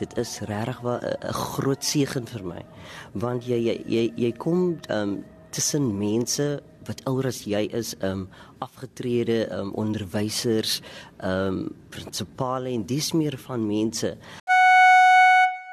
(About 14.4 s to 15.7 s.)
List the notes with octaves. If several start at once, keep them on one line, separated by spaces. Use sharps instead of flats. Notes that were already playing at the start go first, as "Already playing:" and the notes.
F#5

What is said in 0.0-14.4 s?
dit is regtig 'n groot seën vir my. Want jy jy jy, jy kom ehm um, tussen mense wat ouer as jy is, um afgetrede um onderwysers, um prinsipale en dis meer van mense.